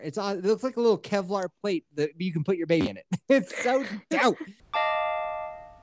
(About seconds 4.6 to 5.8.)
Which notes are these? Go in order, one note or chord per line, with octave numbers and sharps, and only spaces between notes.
D#5 F5 A5 D6